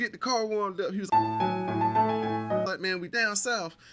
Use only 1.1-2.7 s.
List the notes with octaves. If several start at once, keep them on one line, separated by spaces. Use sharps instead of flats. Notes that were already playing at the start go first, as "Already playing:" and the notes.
A2 A5
F#3 G#5
A2 G#5
A5
A3 A5
G#5
A2 G#5
F#3 D#5